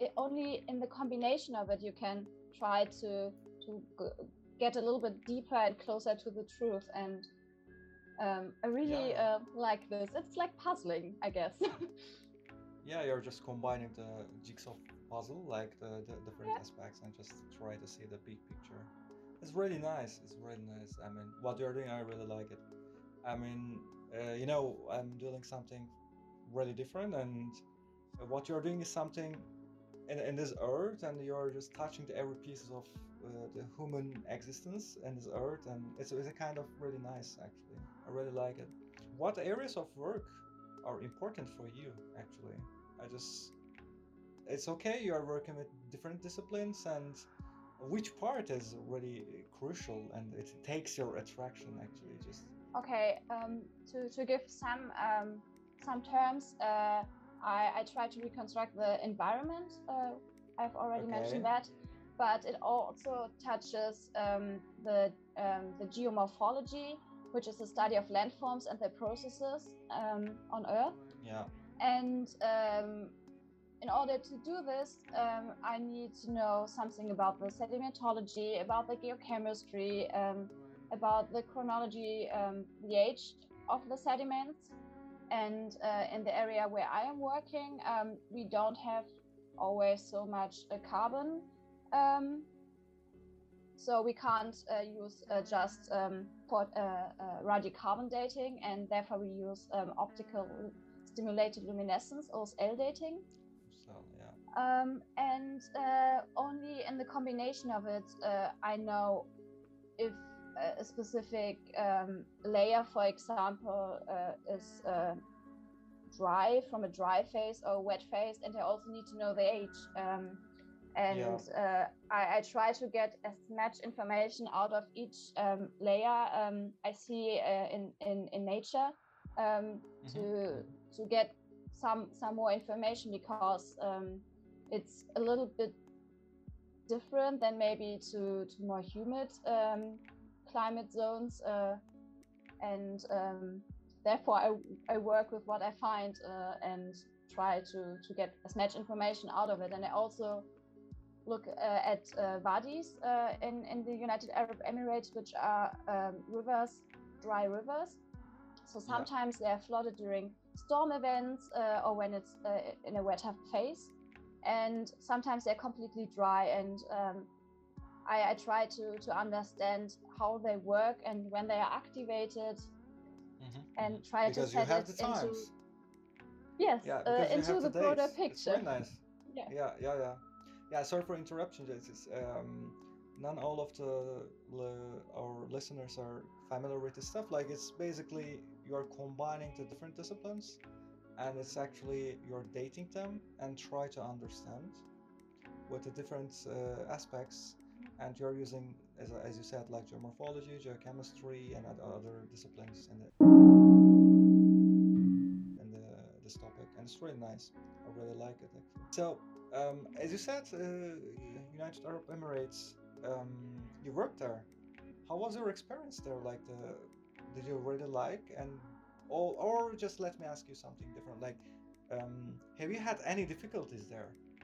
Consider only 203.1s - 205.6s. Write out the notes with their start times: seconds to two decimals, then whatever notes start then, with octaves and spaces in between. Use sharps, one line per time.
203.21 F#3 C#4 D#4